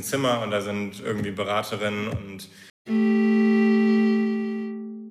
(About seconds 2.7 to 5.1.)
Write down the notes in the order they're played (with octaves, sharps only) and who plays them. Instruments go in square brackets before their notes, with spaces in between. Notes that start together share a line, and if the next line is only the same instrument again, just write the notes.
[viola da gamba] A3 G4